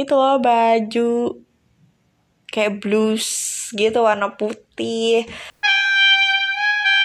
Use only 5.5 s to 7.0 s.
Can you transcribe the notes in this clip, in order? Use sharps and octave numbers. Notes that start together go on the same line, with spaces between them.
G#5
G5
G#5
G5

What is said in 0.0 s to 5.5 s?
gitu loh baju kayak blues gitu warna putih